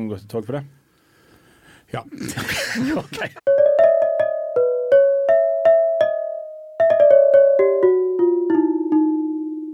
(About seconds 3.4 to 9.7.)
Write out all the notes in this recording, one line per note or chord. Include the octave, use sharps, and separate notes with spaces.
C#5
D5
D#5
E5
D#5
D#5
D#5
B4
C#5
E5
E5
D#5
E5
D#5
D5
C#5
C#5
G4
F#4
F4
E4
D#4
D#4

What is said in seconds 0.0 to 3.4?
kan gå til tog for det. ja. ok.